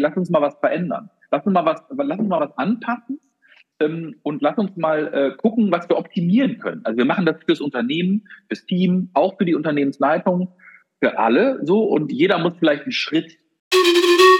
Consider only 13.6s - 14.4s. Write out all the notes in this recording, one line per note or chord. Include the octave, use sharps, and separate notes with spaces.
F#4
F4
F4
F#4
F4
F#4